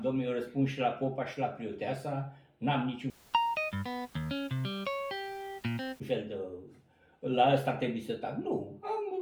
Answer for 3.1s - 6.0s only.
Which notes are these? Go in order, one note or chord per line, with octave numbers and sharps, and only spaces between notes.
A#5
D#5
G2
B3
D#2
C#4
C3
G3
C#5
G4
A#2
C4